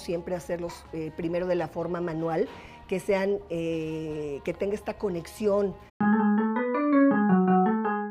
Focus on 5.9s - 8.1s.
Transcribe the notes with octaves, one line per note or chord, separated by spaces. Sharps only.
G#3
A3
G#3
A3
B3
D4
C#4
G#3
F#3
F#3
A3
G#3